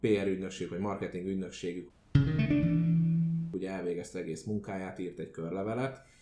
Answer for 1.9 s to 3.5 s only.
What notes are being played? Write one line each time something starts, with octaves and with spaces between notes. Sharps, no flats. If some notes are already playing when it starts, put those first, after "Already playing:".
C#3
D#3
A3
D4
E3